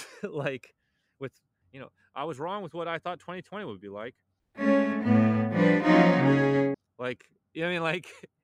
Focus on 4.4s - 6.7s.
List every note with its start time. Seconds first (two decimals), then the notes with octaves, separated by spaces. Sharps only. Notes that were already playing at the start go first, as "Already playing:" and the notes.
4.59 G#3 A3 C#4
5.02 A2 B3
5.53 F3 G3 D4 B4
5.83 F3 F#3 A#3 C#4 D#4 F4
6.19 C#3 C#4 G#4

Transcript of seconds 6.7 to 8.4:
Like you know I mean like